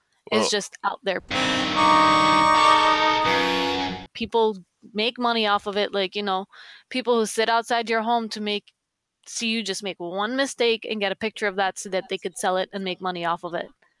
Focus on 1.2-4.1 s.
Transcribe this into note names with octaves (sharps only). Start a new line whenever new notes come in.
G2 D#3 C4
D#4 D5 C#6
A4 A#4
F#2 F4 B4